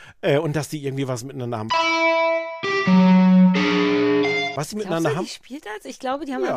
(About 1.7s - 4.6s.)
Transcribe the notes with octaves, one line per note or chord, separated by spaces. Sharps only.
E5 B5
G4
F#3
D4 G#4
F5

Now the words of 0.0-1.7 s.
Äh, und dass die irgendwie was miteinander haben.